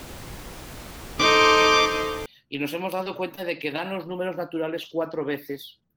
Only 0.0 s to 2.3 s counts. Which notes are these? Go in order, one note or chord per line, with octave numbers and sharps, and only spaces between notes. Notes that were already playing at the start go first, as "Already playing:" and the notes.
D#4 A4 C5 D6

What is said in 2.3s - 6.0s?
Y nos hemos dado cuenta de que dan los números naturales cuatro veces.